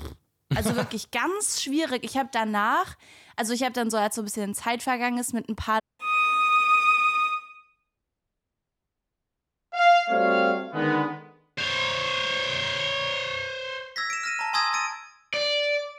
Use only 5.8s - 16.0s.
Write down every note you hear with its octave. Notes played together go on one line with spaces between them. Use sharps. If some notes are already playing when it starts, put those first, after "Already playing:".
D#6
F5
G3 A3 C4 F#4 C#5 F5
D3 D#3 G#3 B3
C5 C#5
E6 G#6 A#6 B6
D7 E7
F6 A#6 D#7
A5 A#5
G#5 C6 D#6 E6 G#6 A#6
E6 A6 D7 D#7
D5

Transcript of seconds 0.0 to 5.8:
Also wirklich ganz schwierig. Ich habe danach, also ich habe dann so, als so ein bisschen Zeit vergangen ist, mit ein paar